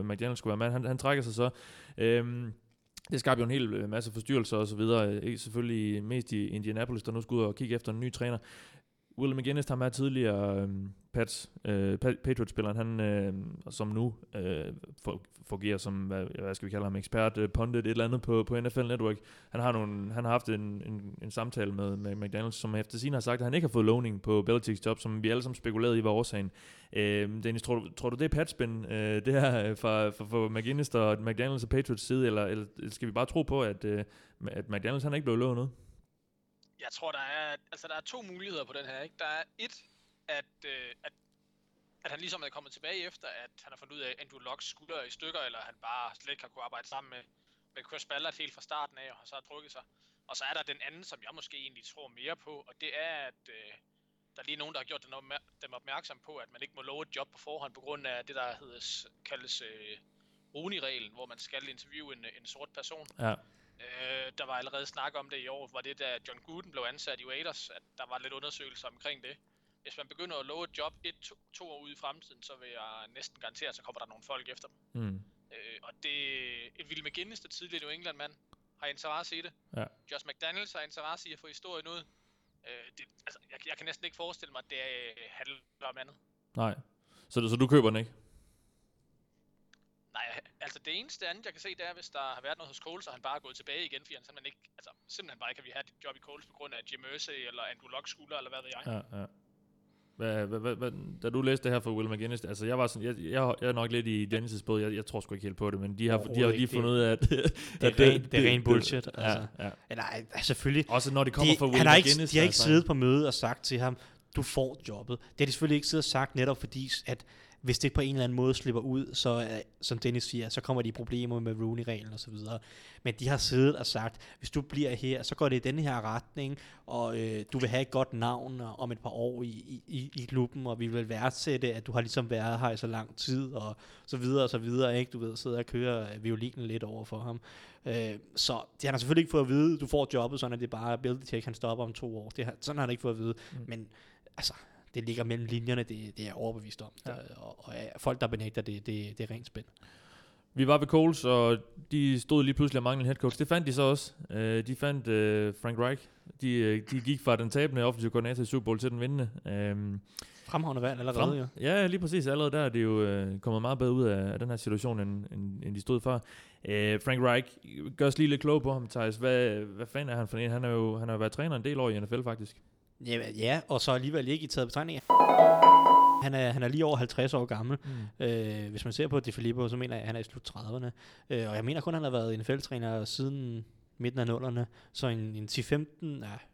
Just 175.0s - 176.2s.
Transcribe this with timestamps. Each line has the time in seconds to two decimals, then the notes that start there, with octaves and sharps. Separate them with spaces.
175.10 B5
175.20 G#5
175.29 F#5
175.38 E3 C#4 E5
175.62 B5
175.86 B5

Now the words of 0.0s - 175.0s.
McDaniels skulle være mand. Han, han trækker sig så. Øh, det skabte jo en hel øh, masse forstyrrelser og så videre. Øh, selvfølgelig mest i Indianapolis, der nu skulle ud og kigge efter en ny træner. Will McGinnis, ham er tidligere øh, Pats, øh, Patriots-spilleren, han, øh, som nu øh, fungerer som, hvad, hvad skal vi kalde ham, ekspert, øh, pundit, et eller andet på, på NFL Network. Han har, nogle, han har haft en, en, en samtale med, med McDaniels, som efter sin har sagt, at han ikke har fået lovning på Belichicks job, som vi alle sammen spekulerede i var årsagen. Øh, Dennis, tror du, tror du det er patspin, øh, det her øh, fra, fra, fra McGinnis og McDaniels og Patriots side, eller, eller skal vi bare tro på, at, øh, at McDaniels han er ikke blev lovet noget? Jeg tror, der er, altså, der er to muligheder på den her. Ikke? Der er et, at, øh, at, at han ligesom er kommet tilbage efter, at han har fundet ud af, at Andrew Locks skulder i stykker, eller han bare slet ikke har kunne arbejde sammen med, med Chris Ballard helt fra starten af, og så har trukket sig. Og så er der den anden, som jeg måske egentlig tror mere på, og det er, at øh, der er lige nogen, der har gjort dem, opmær- dem opmærksom på, at man ikke må love et job på forhånd, på grund af det, der hedder, kaldes øh, Rooney-reglen, hvor man skal interviewe en, en sort person. Ja. Øh, der var allerede snak om det i år, var det da John Gooden blev ansat i Raiders, at der var lidt undersøgelser omkring det. Hvis man begynder at love et job et, to, to år ude i fremtiden, så vil jeg næsten garantere, at så kommer der nogle folk efter dem. Mm. Øh, og det et Will McGinnis, der tidligere New England mand, har interesse i det. Ja. Josh McDaniels har interesse i at få historien ud. Øh, det, altså, jeg, jeg kan næsten ikke forestille mig, at det handler om andet. Nej. Så, så du køber den ikke? Nej, altså det eneste andet, jeg kan se, det er, hvis der har været noget hos Coles, og han bare er gået tilbage igen, fordi han simpelthen ikke, altså simpelthen bare ikke kan vi have dit job i Coles på grund af Jim Irsay eller Andrew Luck skulder, eller hvad ved jeg. Ja, ja. Hvad, hvad, hvad, hvad, da du læste det her fra Will McGinnis, altså jeg var sådan, jeg, jeg, jeg er nok lidt i Dennis' båd, jeg, jeg tror sgu ikke helt på det, men de har, de har lige ikke. fundet ud af, at Det er, ren, det er ren bullshit. Ja, Altså. ja. Eller, ej, selvfølgelig. Også når det kommer de, fra Will han har ikke, McGinnis. de har ikke altså. siddet på møde og sagt til ham, du får jobbet. Det har de selvfølgelig ikke siddet og sagt netop fordi, at hvis det på en eller anden måde slipper ud, så øh, som Dennis siger, så kommer de i problemer med Rooney-reglen og så videre. Men de har siddet og sagt, hvis du bliver her, så går det i denne her retning, og øh, du vil have et godt navn og- om et par år i, i, i, i klubben, og vi vil værdsætte, at du har ligesom været her i så lang tid, og så videre og så videre, ikke? Du ved, sidder og kører øh, violinen lidt over for ham. Øh, så det han har selvfølgelig ikke fået at vide, du får jobbet, sådan at det bare er Belichick, han stopper om to år. Det har, sådan har han ikke fået at vide. Mm. Men altså, det ligger mellem linjerne, det, det er jeg overbevist om. Ja. Ja. Og, og ja, folk, der benægter det, det, det er rent spænd. Vi var ved Coles, og de stod lige pludselig og manglede en head coach. Det fandt de så også. Øh, de fandt øh, Frank Reich. De, øh, de gik fra den tabende offensive koordinator i Super Bowl til den vindende. Øh, Fremragende valg allerede, jo. Ja, lige præcis. Allerede der er det jo øh, kommet meget bedre ud af, af den her situation, end, end, end de stod før. Øh, Frank Reich, gør os lige lidt klog på ham, Thijs. Hvad, hvad fanden er han for en? Han har jo han har jo været træner en del år i NFL, faktisk. Ja, ja, og så alligevel ikke i taget betragtning.